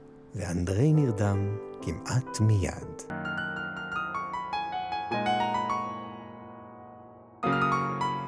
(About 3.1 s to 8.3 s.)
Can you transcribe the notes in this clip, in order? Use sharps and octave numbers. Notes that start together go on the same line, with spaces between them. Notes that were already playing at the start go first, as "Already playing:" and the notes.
Already playing: F#2 D#3 A#3 F#6
F6
F#6
F6
F6
F6
D#6
C#6
B5
G#5
F#5
G#5
A#2 G#3 D#4 G#5
F#5
A#5
B5
C#6
C#3 F#3 A#3 D#6
F6
D#6
C#6
B5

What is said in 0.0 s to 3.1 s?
ואנדרי נרדם כמעט מיד.